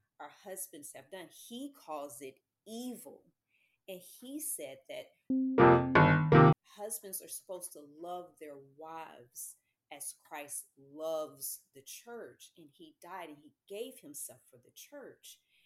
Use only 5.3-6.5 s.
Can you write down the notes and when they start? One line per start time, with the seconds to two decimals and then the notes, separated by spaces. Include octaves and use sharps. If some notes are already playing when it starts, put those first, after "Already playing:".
Already playing: C4
5.58 F2 C3 F3 A#3
5.95 G1 D#3
6.32 C3 D#3 F3 A#3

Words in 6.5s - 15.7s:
husbands are supposed to love their wives as Christ loves the church and he died and he gave himself for the church.